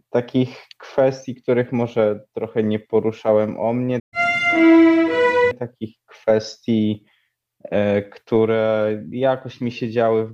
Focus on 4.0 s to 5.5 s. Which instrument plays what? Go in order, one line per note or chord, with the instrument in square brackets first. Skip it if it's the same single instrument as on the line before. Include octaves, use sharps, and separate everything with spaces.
[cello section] F5
E4
B4